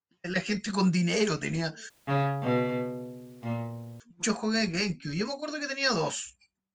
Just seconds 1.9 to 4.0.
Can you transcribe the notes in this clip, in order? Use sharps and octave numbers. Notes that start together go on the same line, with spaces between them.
C#3
B2
A#2